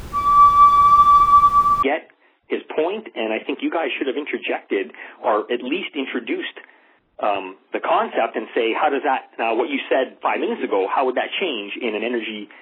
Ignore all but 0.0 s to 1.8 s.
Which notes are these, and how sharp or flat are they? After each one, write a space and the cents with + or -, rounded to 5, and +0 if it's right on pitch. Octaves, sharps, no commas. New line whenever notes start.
D6 -25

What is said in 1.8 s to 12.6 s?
get his point, and I think you guys should have interjected or at least introduced um, the concept and say, how does that, now what you said five minutes ago, how would that change in an energy